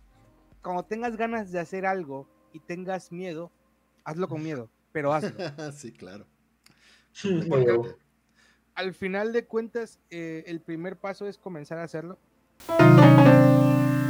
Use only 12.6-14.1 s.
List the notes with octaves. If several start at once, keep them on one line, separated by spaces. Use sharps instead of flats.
E4
C3 D#3 F#3 D#4 F4
D4
C#4 D#4
C#4
C4 D4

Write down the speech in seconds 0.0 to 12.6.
Cuando tengas ganas de hacer algo y tengas miedo, hazlo con miedo, pero hazlo. sí, claro al final de cuentas, eh, el primer paso es comenzar a hacerlo.